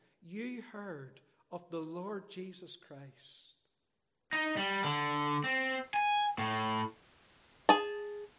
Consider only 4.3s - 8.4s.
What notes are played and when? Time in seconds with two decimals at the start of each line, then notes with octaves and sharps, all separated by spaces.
4.33 D#4
4.57 G3
4.84 D3
5.44 C4
5.94 G#5
6.39 A2
7.69 G#4 A5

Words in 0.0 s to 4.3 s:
you heard of the Lord Jesus Christ,